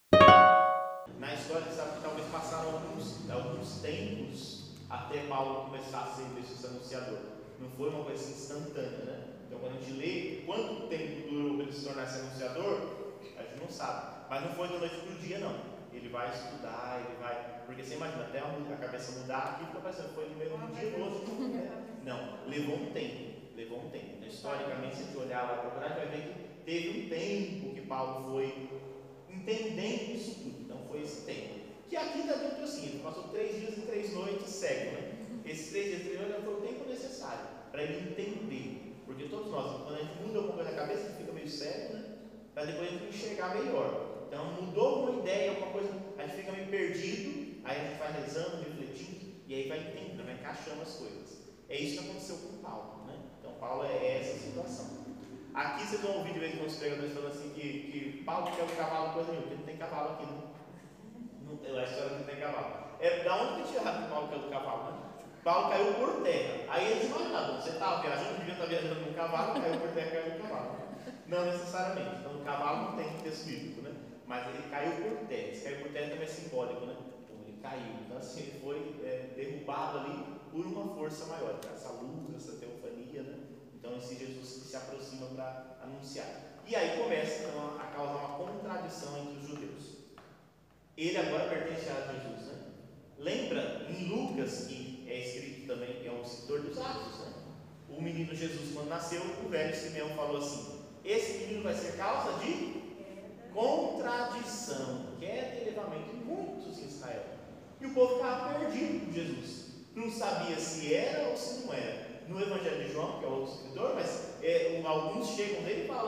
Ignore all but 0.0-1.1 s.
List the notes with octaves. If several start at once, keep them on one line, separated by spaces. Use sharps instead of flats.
D#5
C#5
F#5